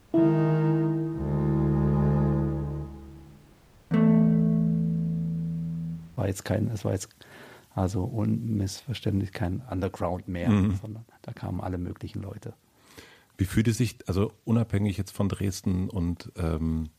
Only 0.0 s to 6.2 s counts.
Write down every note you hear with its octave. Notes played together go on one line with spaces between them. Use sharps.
D#3 G#3 E4
D2 G#3
E2 A3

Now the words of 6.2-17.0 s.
war jetzt kein, es war jetzt also unmissverständlich kein Underground mehr, mhm. sondern da kamen alle möglichen Leute. Wie fühlte sich, also unabhängig jetzt von Dresden und ähm,